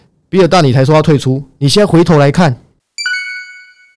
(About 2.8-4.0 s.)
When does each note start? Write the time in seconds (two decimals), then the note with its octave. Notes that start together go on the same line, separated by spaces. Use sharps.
2.98 D7
3.06 F#6
3.13 C#7